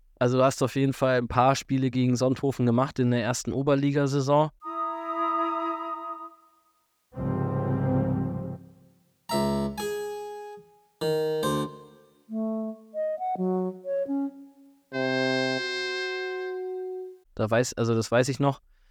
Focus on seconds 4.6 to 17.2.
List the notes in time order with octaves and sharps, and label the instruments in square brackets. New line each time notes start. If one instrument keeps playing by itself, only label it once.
[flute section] E4 A#5 D#6
[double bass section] C#2 G#2 C3 F3 G3 C4
[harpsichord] C#2 E5 A#5
G#4 G#5
D#3
D2 C5
[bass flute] A3
D#5
F#5
F#3
C#5
C#4
[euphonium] C3 [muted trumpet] C5
[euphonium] F#4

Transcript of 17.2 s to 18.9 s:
Da weiß, also das weiß ich noch.